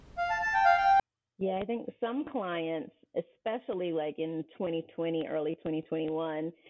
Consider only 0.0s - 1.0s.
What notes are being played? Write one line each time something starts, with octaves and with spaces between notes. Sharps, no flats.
F5
A5
A5
G5
F5
G5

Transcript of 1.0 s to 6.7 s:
Yeah i think some clients especially like in 2020 early 2021